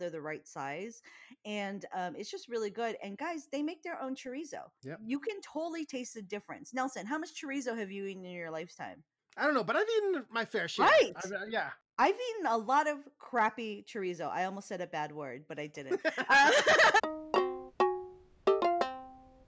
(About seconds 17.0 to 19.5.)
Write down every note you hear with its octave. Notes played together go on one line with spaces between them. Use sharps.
D#4
C4 F#4 A#5
F#4 G#5
G4 A4 D#5
F4 F5
C4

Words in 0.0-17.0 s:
They're the right size, and um, it's just really good. And guys, they make their own chorizo. Yep. you can totally taste the difference. Nelson, how much chorizo have you eaten in your lifetime? I don't know, but I've eaten my fair share. Right. I've, yeah. I've eaten a lot of crappy chorizo. I almost said a bad word, but I didn't. uh,